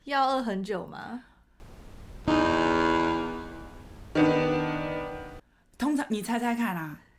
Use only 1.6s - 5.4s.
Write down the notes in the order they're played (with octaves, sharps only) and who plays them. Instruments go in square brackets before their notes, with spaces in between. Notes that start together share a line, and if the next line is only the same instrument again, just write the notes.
[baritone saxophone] E2 [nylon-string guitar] D#4
[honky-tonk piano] D#3 B3 D4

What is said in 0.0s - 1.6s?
要饿很久吗？